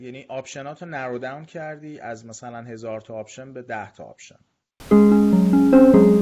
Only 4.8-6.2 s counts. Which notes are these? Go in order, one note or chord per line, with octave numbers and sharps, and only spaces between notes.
G#3 C#4 G#4
C#4
F#3
C#4
C4 C#4 C5
F#3 G#3 G#4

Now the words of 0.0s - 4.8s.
یعنی option اتو narrow down کردی از مثلا هزار تا option به ده تا option.